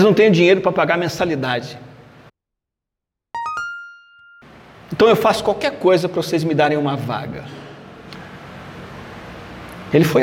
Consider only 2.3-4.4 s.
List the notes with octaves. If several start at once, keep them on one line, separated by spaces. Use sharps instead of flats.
A#5
D#6
F6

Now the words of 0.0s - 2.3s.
não tenho dinheiro para pagar mensalidade.